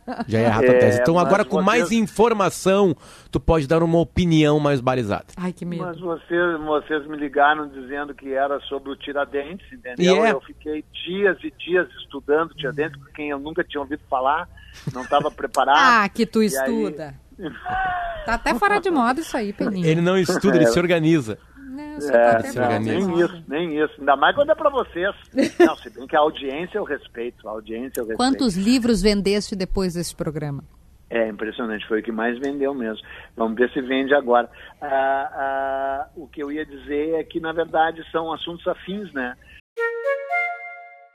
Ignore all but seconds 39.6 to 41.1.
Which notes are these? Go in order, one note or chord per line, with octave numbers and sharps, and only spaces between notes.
A#4
C#5
F5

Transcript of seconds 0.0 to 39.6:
Já é errado a tese. Então agora com vocês... mais informação, tu pode dar uma opinião mais balizada. Ai, que medo. Mas vocês, vocês me ligaram dizendo que era sobre o Tiradentes, entendeu? É. Eu fiquei dias e dias estudando Tiradentes, com quem eu nunca tinha ouvido falar, não estava preparado. ah, que tu estuda. Aí... tá até fora de moda isso aí, Peninha. Ele não estuda, ele é. se organiza. É, não, nem isso, nem isso. Ainda mais quando é para vocês. Não, se bem que a audiência eu respeito. A audiência eu respeito. Quantos livros vendeste depois desse programa? É impressionante, foi o que mais vendeu mesmo. Vamos ver se vende agora. Ah, ah, o que eu ia dizer é que, na verdade, são assuntos afins, né?